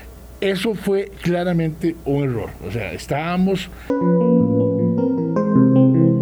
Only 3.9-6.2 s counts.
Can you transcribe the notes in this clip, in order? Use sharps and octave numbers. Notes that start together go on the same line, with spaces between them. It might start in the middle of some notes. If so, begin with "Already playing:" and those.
Already playing: C#4 B4
F3
A#3
A2
C#4
F3
C4 A#4
E3 A#4
G#3 C5
C3
C4
E3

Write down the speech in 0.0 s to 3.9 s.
Eso fue claramente un error. O sea, estábamos